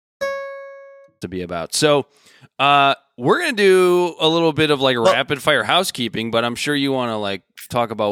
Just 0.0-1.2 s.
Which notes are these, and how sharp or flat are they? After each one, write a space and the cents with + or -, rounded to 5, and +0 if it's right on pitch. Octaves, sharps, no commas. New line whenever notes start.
C#5 -10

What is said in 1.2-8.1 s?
to be about. So. Uh, we're gonna do a little bit of like rapid fire housekeeping, but I'm sure you want to like talk about